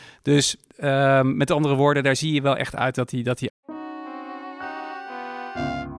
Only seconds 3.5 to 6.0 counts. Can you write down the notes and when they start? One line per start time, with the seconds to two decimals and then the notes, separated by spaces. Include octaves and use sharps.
3.68 C#4 D#4 F#4
4.06 C4
4.60 D#4 G4 F#5 F#6
5.09 B3 F4
5.55 G1 C#2 F5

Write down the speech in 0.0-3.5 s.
Dus ehm, met andere woorden, daar zie je wel echt uit dat die, dat die